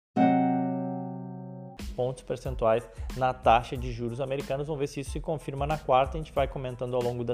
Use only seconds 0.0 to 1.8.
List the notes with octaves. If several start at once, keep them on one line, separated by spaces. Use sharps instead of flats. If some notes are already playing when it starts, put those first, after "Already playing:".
C3 F#3 C4 C#5 D#5 F#5